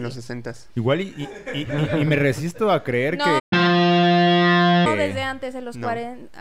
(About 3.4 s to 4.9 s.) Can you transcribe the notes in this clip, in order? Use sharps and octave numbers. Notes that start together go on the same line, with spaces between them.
F3